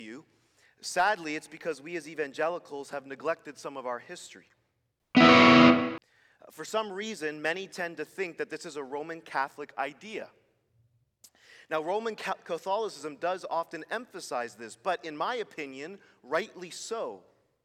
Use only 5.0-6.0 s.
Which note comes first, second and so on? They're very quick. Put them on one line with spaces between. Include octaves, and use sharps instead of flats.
B3 E4 B4 C#5